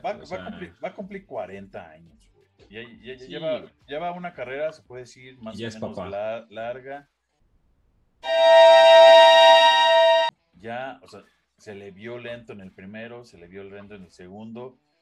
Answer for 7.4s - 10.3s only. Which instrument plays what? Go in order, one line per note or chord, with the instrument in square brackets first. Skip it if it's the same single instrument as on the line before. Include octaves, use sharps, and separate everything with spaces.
[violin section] E5 G5 A#5